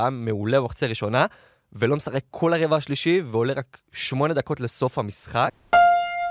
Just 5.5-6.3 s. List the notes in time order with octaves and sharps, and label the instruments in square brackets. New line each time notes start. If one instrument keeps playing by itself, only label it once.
[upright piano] F5